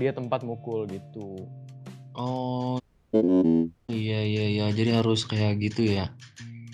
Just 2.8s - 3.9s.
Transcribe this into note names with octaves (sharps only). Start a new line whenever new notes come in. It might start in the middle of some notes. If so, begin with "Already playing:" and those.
A2
F2
F#2
E2